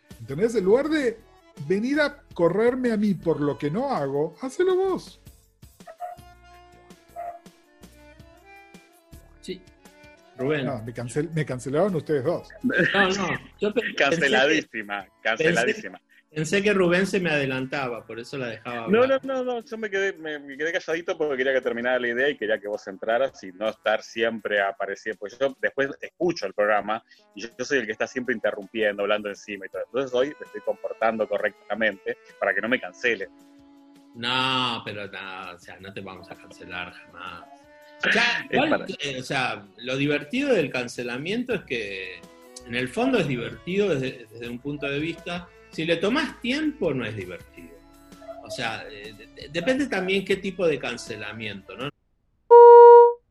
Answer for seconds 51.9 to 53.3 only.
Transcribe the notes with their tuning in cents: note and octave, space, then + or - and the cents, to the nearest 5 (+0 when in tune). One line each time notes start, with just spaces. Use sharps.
A#4 +35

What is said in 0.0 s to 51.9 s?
¿Entendés? En lugar de venir a correrme a mí por lo que no hago, hacelo vos. Sí. Rubén. No, me, cancel, me cancelaron ustedes dos. No, no. Yo Canceladísima, canceladísima. Pensé que Rubén se me adelantaba, por eso la dejaba. No, hablar. no, no, no, yo me quedé, me, me quedé calladito porque quería que terminara la idea y quería que vos entraras y no estar siempre apareciendo. Pues yo después escucho el programa y yo, yo soy el que está siempre interrumpiendo, hablando encima y todo. Entonces hoy me estoy comportando correctamente para que no me cancele. No, pero no, o sea, no te vamos a cancelar jamás. Ya, igual, eh, o sea, lo divertido del cancelamiento es que en el fondo es divertido desde, desde un punto de vista. Si le tomas tiempo, no es divertido. O sea, eh, de- de- depende también qué tipo de cancelamiento, ¿no?